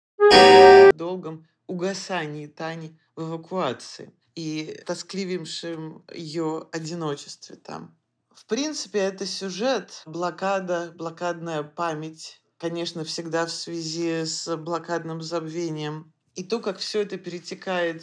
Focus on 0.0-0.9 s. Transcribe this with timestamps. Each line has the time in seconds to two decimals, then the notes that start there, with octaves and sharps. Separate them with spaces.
0.20 G#4
0.31 A2 F#3 B3 D#4 F#4 G4